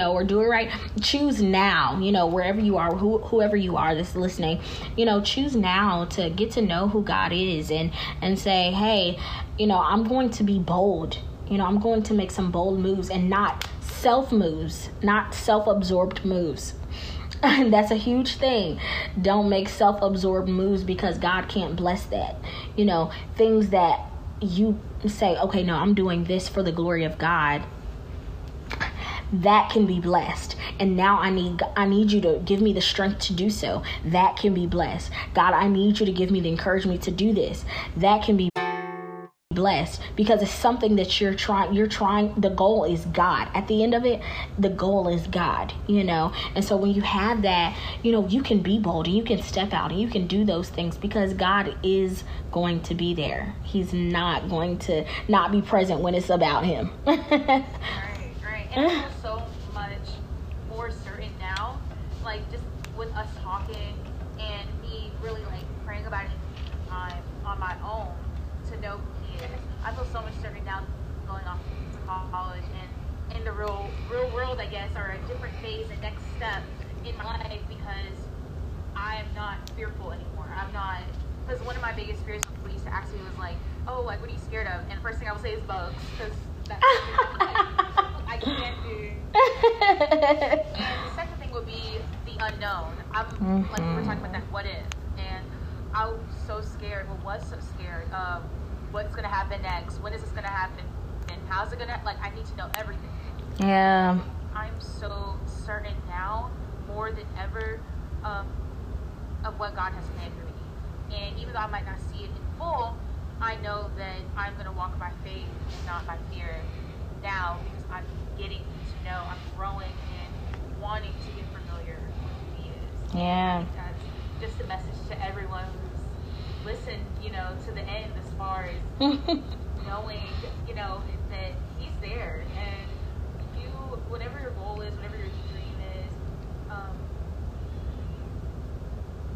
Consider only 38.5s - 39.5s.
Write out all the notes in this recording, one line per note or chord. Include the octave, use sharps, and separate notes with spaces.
F3 F#4 A4